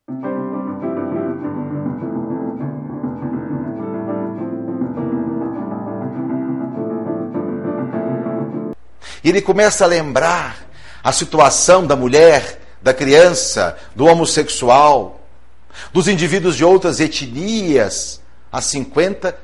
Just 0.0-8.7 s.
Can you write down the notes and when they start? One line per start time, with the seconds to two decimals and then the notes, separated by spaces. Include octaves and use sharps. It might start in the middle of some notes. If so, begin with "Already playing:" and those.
0.08 C3
0.23 G3 D4 G4 C5
0.37 C3
0.52 G3 D4 G4 C5
0.67 G2
0.82 F3 C4 E4 G4
0.96 G2
1.11 F3 C4 E4 G4
1.26 G1
1.41 G2 D3
1.56 G1
1.70 G2 D3
1.86 F1
2.01 F2 E3 A3
2.16 F1
2.30 F2 E3 A3
2.45 E1
2.60 D2 D3
2.75 E1
2.89 D2 D3
3.03 F1
3.18 E2 D3
3.33 F1
3.48 E2 D3
3.64 A2
3.78 G3 D4 A4
3.93 A2
4.07 G3 D4 A4
4.23 A2
4.38 F3 C4
4.52 A2
4.68 F3 C4
4.81 F1
4.97 E2 C3 E3 A#3
5.12 F1
5.27 E2 C3 E3 A#3
5.41 A1
5.55 A2 G3 D4
5.71 A1
5.86 A2 G3 D4
6.01 C2
6.15 C3 E3
6.29 C2
6.45 C3 E3
6.59 A#1
6.74 A2 F3 A3 D4
6.90 A#1
7.04 A2 F3 A3 D4
7.19 G1
7.34 G2 F3 A3 D4
7.48 G1
7.63 G2 F3 A3 D4
7.78 C2
7.93 A#2 F3 A3 E4
8.08 C2
8.23 A#2 F3 A3 E4
8.38 D2
8.52 D3 F3 A3